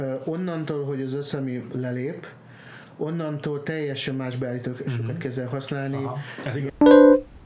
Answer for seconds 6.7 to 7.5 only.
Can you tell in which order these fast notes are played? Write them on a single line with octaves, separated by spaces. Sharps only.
D4 B4 C5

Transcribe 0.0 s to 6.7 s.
Ö, onnantól, hogy az összemi lelép, onnantól teljesen más beállítósokat kezd el használni. Mhm. Aha, ez igaz.